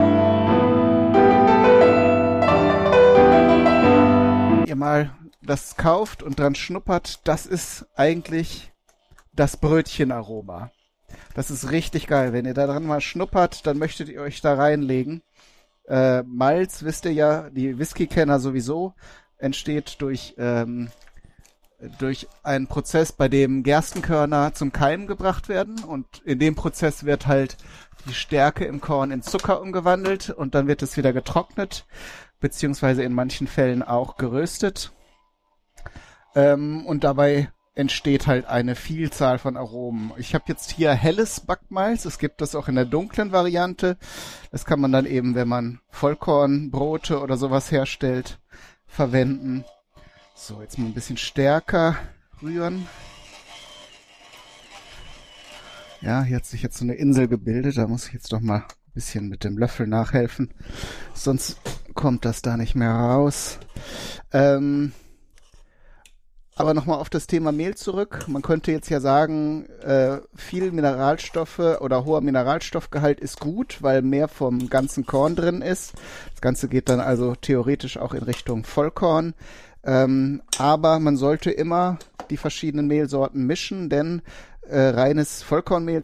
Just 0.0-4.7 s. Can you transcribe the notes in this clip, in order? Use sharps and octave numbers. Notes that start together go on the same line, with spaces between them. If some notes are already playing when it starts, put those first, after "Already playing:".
Already playing: G2 D3 A3 E4
A2 E3 B3
A2 G3 B3 G4
G4
A4
B4
G2 E3 B3 E5
E5
E2 D3 G3 D5
D5
D5
B4
E2 D3 B3 G4
E4
E4
E5
G2 D3 B3
A2 E3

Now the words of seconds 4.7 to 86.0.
ihr mal das kauft und dran schnuppert, das ist eigentlich das Brötchenaroma. Das ist richtig geil. Wenn ihr da dran mal schnuppert, dann möchtet ihr euch da reinlegen. Äh, Malz, wisst ihr ja, die Whisky-Kenner sowieso, entsteht durch, ähm, durch einen Prozess, bei dem Gerstenkörner zum Keimen gebracht werden und in dem Prozess wird halt die Stärke im Korn in Zucker umgewandelt und dann wird es wieder getrocknet, beziehungsweise in manchen Fällen auch geröstet. Ähm, und dabei entsteht halt eine Vielzahl von Aromen. Ich habe jetzt hier helles Backmalz. Es gibt das auch in der dunklen Variante. Das kann man dann eben, wenn man Vollkornbrote oder sowas herstellt, verwenden. So, jetzt mal ein bisschen stärker rühren. Ja, hier hat sich jetzt so eine Insel gebildet. Da muss ich jetzt doch mal ein bisschen mit dem Löffel nachhelfen. Sonst kommt das da nicht mehr raus. Ähm, aber nochmal auf das Thema Mehl zurück. Man könnte jetzt ja sagen, äh, viel Mineralstoffe oder hoher Mineralstoffgehalt ist gut, weil mehr vom ganzen Korn drin ist. Das Ganze geht dann also theoretisch auch in Richtung Vollkorn. Ähm, aber man sollte immer die verschiedenen Mehlsorten mischen, denn äh, reines Vollkornmehl